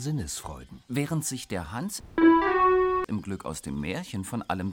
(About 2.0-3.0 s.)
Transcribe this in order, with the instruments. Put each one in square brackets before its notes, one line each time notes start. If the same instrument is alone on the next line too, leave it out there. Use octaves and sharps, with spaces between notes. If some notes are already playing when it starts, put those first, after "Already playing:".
[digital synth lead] E4
G4
F#4